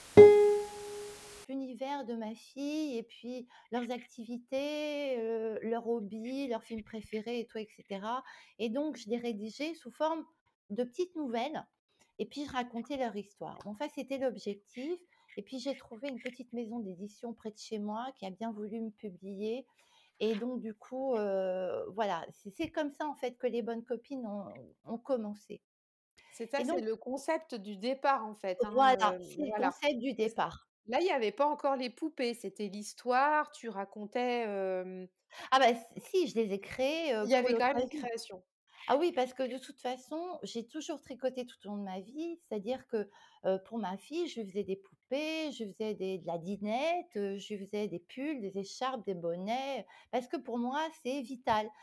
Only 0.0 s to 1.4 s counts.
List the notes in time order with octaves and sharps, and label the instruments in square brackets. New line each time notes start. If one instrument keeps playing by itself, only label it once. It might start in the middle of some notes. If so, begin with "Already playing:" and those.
[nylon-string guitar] G#4